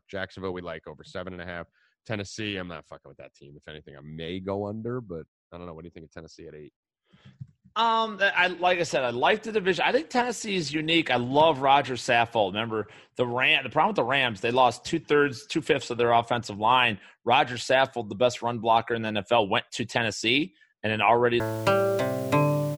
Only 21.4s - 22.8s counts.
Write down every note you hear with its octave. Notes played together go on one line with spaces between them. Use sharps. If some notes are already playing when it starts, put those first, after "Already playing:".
Already playing: A2
G3
C3
D3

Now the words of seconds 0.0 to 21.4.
Jacksonville we like over seven and a half. Tennessee, I'm not fucking with that team. If anything, I may go under, but I don't know. What do you think of Tennessee at eight? Um, I like I said, I like the division. I think Tennessee is unique. I love Roger Saffold. Remember the Ram? The problem with the Rams, they lost two thirds, two fifths of their offensive line. Roger Saffold, the best run blocker in the NFL, went to Tennessee and an already